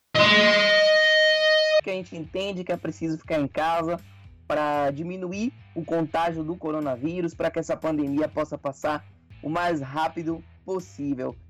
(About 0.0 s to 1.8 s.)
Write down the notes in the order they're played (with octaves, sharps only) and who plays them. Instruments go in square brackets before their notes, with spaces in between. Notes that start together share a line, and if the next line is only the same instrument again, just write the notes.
[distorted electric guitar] D#5 C6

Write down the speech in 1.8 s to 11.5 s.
que a gente entende que é preciso ficar em casa para diminuir o contágio do coronavírus, para que essa pandemia possa passar o mais rápido possível.